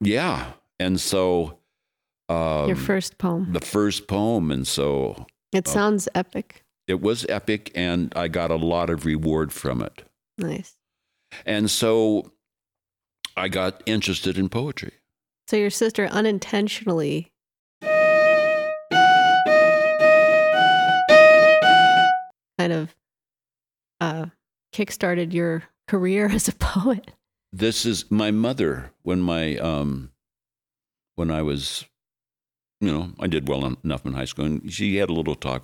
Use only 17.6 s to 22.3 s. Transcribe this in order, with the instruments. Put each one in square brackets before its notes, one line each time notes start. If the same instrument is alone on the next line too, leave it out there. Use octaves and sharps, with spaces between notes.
[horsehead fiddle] D#5
F#5
D#5
D#5
F#5
D#5
F#5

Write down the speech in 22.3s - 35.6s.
kind of uh, kickstarted your career as a poet. This is my mother when my um when I was you know, I did well enough in high school and she had a little talk